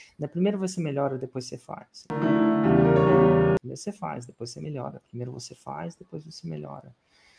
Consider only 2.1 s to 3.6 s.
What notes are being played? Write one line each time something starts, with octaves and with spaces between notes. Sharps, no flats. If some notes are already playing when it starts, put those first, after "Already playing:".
Already playing: D3 A3 E4 A#4
D3 A3 E4
E2 C#3 G3
A#4
C#5
E2 C#3 G3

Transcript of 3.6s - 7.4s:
Primeiro você faz, depois você melhora. Primeiro você faz, depois você melhora.